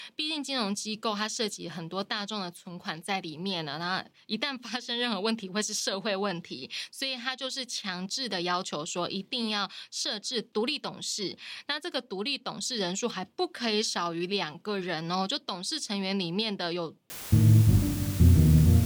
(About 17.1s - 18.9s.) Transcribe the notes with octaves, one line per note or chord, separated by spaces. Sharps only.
A2 D3 D#3
G1 F2 F#3
D4
F2 B2
D#2 B2 D#3
F2 A#2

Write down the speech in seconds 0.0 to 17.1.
毕竟金融机构它涉及很多大众的存款在里面了，那一旦发生任何问题，会是社会问题，所以它就是强制的要求说，一定要设置独立董事。那这个独立董事人数还不可以少于两个人哦，就董事成员里面的有。